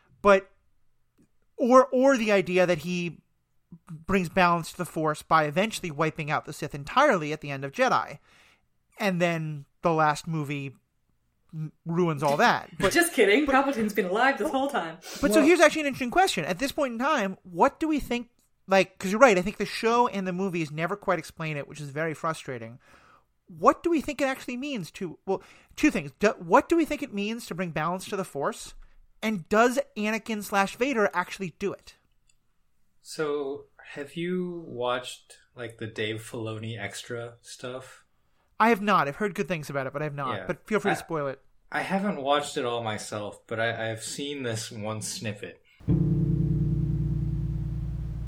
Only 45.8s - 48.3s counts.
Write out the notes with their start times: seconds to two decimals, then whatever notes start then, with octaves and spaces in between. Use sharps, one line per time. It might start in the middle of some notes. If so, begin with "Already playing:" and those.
45.88 A#1 D3 E3 F3